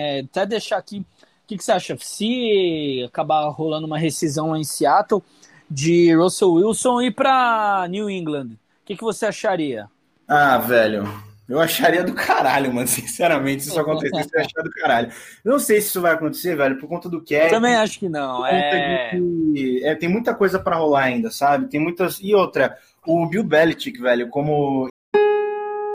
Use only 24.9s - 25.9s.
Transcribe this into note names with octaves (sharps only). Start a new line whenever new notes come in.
G#4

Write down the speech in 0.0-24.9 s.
É, até deixar aqui. O que, que você acha? Se acabar rolando uma rescisão lá em Seattle de Russell Wilson ir para New England, o que, que você acharia? Ah, velho, eu acharia do caralho, mano. Sinceramente, se isso acontecesse, eu acharia do caralho. Não sei se isso vai acontecer, velho, por conta do que é. Também acho que não. É... Que, é... tem muita coisa para rolar ainda, sabe? Tem muitas. E outra, o Bill Belichick, velho, como.